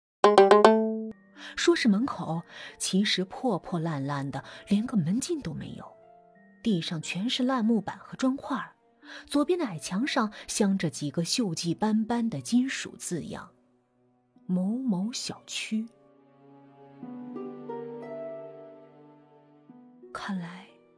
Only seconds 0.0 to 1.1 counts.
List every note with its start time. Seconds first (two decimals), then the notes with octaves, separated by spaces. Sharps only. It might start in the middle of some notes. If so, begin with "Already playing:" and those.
0.24 G#3
0.38 G3
0.51 G#3
0.64 A3